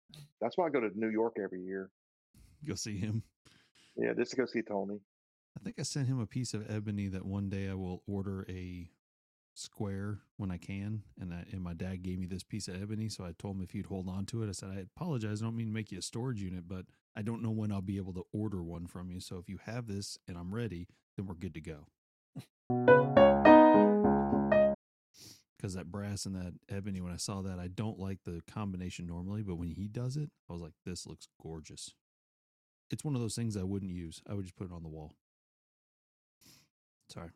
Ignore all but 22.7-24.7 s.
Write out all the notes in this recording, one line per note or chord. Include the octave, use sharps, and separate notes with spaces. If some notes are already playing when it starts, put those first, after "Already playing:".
Already playing: B2
C#3 B4
C#2 C#5
B3 D#4 D#5
G#3
C#2
C#2
D#5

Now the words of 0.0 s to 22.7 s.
That's why I go to New York every year. Go see him. Yeah, just to go see Tony. I think I sent him a piece of ebony that one day I will order a square when I can. And I, and my dad gave me this piece of ebony, so I told him if he'd hold on to it. I said I apologize. I don't mean to make you a storage unit, but I don't know when I'll be able to order one from you. So if you have this and I'm ready, then we're good to go.